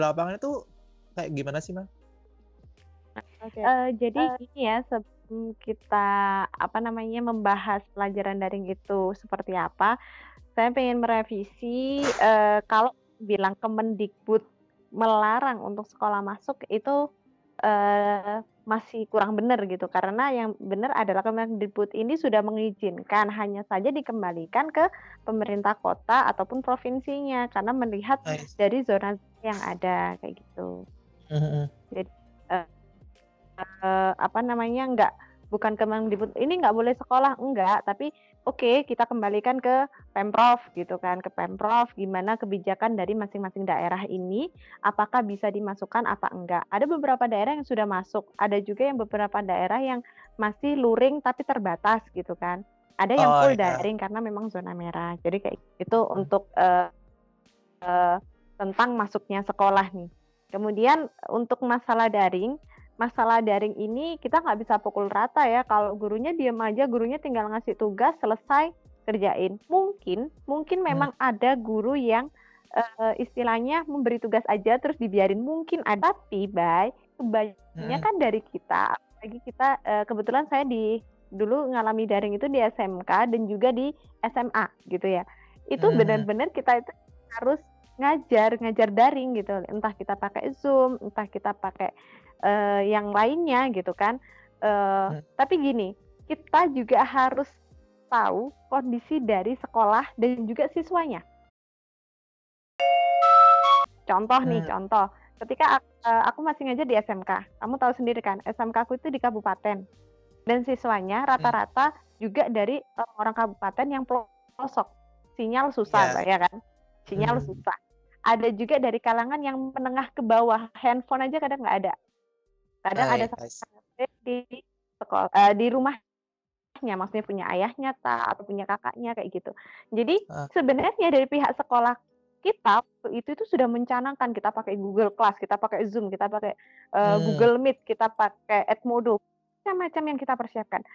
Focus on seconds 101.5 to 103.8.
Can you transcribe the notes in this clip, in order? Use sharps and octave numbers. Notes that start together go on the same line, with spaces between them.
C#5 F5
E6
C#6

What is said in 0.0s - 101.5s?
lapangan itu kayak gimana sih, Mas? Eh, jadi gini ya sebelum kita apa namanya membahas pelajaran daring itu seperti apa, saya pengen merevisi eh, kalau bilang Kemendikbud melarang untuk sekolah masuk itu eh, masih kurang benar gitu karena yang benar adalah Kemendikbud ini sudah mengizinkan hanya saja dikembalikan ke pemerintah kota ataupun provinsinya karena melihat Nice. dari zona yang ada kayak gitu Mhm. eh, apa namanya nggak bukan Kemendikbud ini nggak boleh sekolah enggak tapi oke kita kembalikan ke pemprov gitu kan ke pemprov gimana kebijakan dari masing-masing daerah ini apakah bisa dimasukkan apa enggak. Ada beberapa daerah yang sudah masuk ada juga yang beberapa daerah yang masih luring tapi terbatas gitu kan. Ada yang Oh, full iya. daring karena memang zona merah jadi kayak itu untuk eh, eh, tentang masuknya sekolah nih. Kemudian untuk masalah daring masalah daring ini kita nggak bisa pukul rata ya. Kalau gurunya diam aja, gurunya tinggal ngasih tugas, selesai kerjain. Mungkin, mungkin memang ada guru yang eh, istilahnya memberi tugas aja terus dibiarin. Mungkin ada, tapi by kebanyakan dari kita, lagi kita eh, kebetulan saya di dulu ngalami daring itu di SMK dan juga di SMA gitu ya. Itu Hmm. benar-benar kita itu harus ngajar, ngajar daring gitu. Entah kita pakai Zoom, entah kita pakai eh, yang lainnya gitu kan. Eh, Tapi gini, kita juga harus tahu kondisi dari sekolah dan juga siswanya.